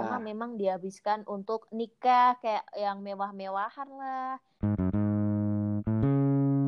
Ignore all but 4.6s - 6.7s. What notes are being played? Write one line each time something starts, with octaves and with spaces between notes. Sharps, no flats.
G#2
F#2
G#2
A2
C#3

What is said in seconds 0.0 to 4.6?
Karena memang dihabiskan untuk nikah kayak yang mewah-mewahan lah.